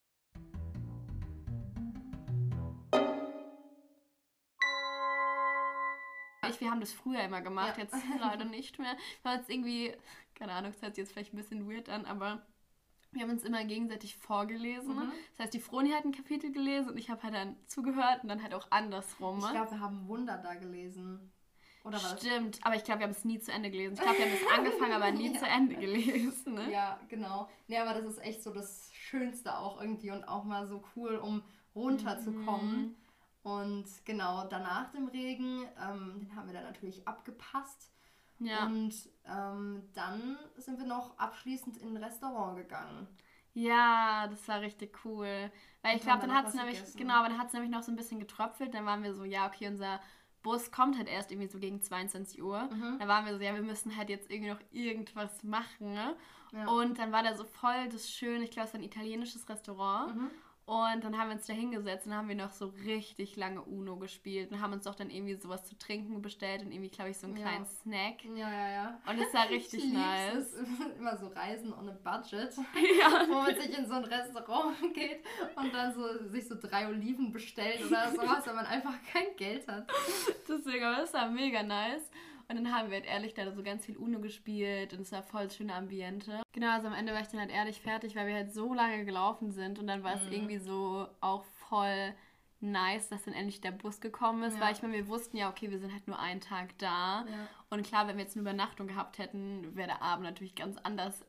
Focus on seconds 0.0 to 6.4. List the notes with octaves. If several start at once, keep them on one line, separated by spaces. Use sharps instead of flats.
E3
E2
A#1
F#1
D#2
A#2
G2
A#3
C4
D#3
B2
E2
C#4 D4 D#5
C#4 C6 B6